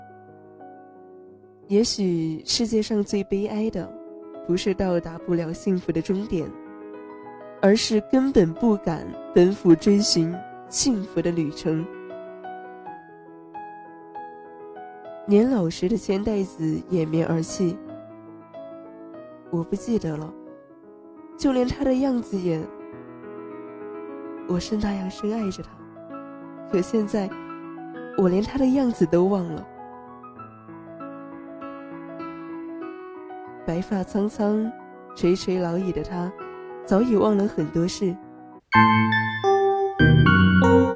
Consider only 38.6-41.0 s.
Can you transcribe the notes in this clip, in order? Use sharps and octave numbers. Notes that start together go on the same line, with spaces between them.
A2 A5 C6 G6 C#7
A6
G4
D#2 B2 D#3 G6
F#2 C#6 F6 F#6
C4 A#4